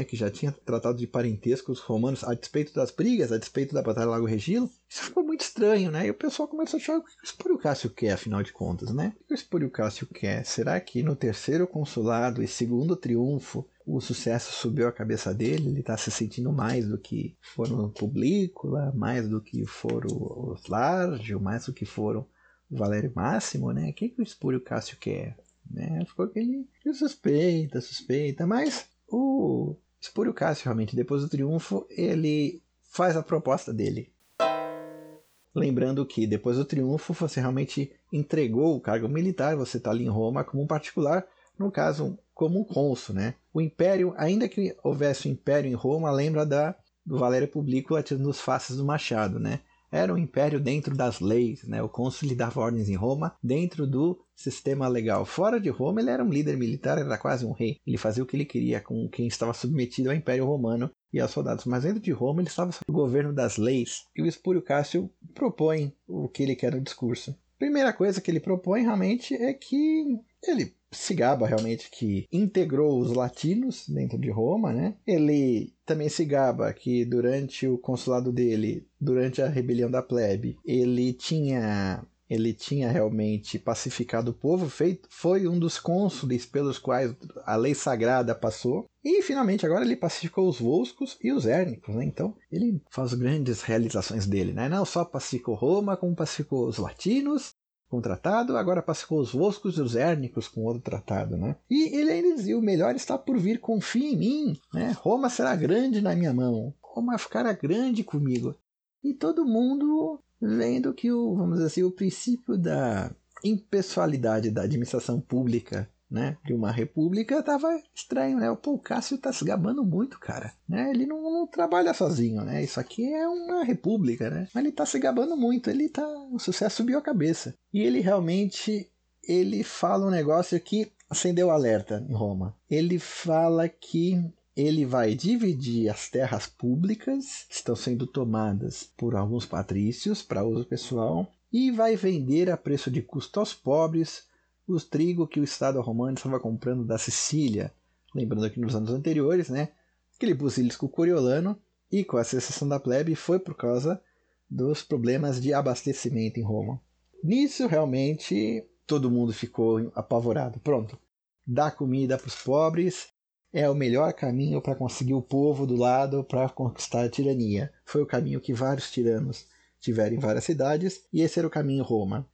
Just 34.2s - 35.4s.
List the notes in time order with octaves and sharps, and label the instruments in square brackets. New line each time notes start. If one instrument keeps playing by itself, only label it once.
[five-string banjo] D#3 B4 C5 E5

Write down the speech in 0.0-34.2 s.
Que já tinha tratado de parentesco os romanos a despeito das brigas, a despeito da Batalha Lago Regilo. Isso ficou muito estranho, né? E o pessoal começou a achar o que o Espúrio Cássio quer, afinal de contas, né? O que o Espúrio Cássio quer? Será que no terceiro consulado e segundo triunfo o sucesso subiu a cabeça dele? Ele está se sentindo mais do que foram o Publícula, mais do que foram os Lárgio, mais do que foram Valério Máximo, né? O que, que o Espúrio Cássio quer? Né? Ficou aquele suspeita, suspeita, mas o Espúrio Cássio realmente, depois do triunfo, ele faz a proposta dele.